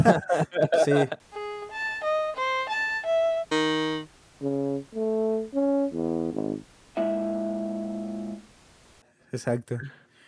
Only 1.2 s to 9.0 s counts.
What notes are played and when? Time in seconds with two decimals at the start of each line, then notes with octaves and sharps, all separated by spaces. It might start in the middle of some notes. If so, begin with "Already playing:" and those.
1.32 G#4
1.71 A5
2.03 D#5
2.36 C5
2.69 A5
3.06 E5
3.51 D#3
4.42 C#3
4.94 A3
5.54 C#4
5.92 E2
6.32 G#1
6.97 A#2 G#3 E4 E5